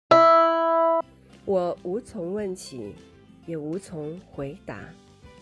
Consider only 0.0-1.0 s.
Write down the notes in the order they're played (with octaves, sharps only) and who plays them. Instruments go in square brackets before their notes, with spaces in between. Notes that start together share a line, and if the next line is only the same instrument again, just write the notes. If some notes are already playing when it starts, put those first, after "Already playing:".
[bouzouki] E4